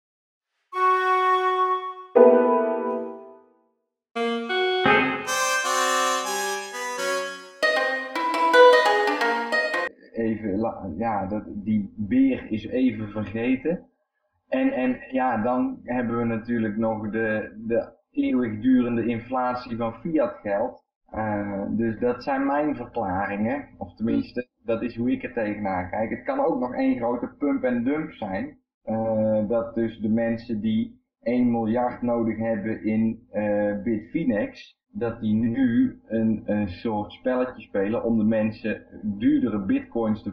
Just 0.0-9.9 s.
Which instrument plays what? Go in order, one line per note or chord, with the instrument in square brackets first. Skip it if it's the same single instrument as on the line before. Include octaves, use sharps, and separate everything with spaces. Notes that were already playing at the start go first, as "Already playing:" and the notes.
[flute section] F#4 C#6
[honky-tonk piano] A#3 B3 E4 G4 A4 B4
[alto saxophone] A#3
F#4
[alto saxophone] G#3 [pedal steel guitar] C4 G#4 A4
[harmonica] C5 D5 G5
C4 F#4 D5
G3 G#5
B3
F#3 C#4
[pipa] D#5
C4
E4
E4
B4
D#5
G#4
D4
A#3
D#5
F3